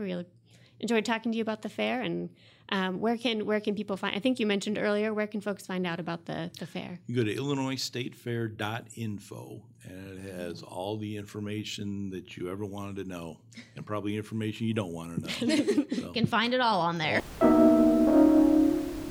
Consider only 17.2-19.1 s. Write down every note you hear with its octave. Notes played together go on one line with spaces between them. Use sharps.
A#3 B3 D#4 F#4 E5
C#4 D#4 F4